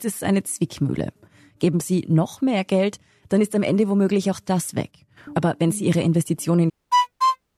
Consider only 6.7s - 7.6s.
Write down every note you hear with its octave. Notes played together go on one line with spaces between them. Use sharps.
B5
C6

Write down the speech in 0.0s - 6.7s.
es eine Zwickmühle. Geben sie noch mehr Geld, dann ist am Ende womöglich auch das weg. Aber wenn sie ihre Investitionen